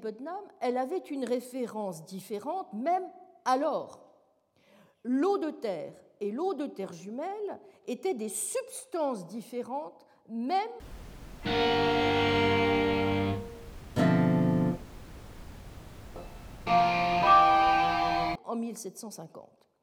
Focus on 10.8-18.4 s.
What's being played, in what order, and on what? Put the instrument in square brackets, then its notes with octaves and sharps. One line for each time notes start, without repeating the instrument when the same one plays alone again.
[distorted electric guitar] G2 F#5 [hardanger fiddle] A#3
[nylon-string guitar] B2 D3 F3 C4 E5
[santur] E6
[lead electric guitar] C2 F3 [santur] A#3
[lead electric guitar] E3 [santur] D#5 [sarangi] G5 [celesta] B5 D6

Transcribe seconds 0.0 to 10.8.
Putnam, elle avait une référence différente même alors. L'eau de terre et l'eau de terre jumelle étaient des substances différentes même